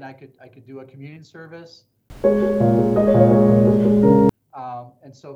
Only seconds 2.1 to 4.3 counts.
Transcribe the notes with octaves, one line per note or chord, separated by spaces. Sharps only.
G#3 C#5
G#3
A#2
G#3
G#3 D#5
C#5
A#2
C#5
G#3 C#5
A#2
G#3
G#3
C#3 A#4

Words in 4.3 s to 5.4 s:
um, and so